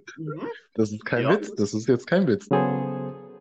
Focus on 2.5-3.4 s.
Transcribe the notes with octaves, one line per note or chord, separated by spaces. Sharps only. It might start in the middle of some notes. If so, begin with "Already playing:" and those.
C#3 F#3 B3 G#4 A4 C5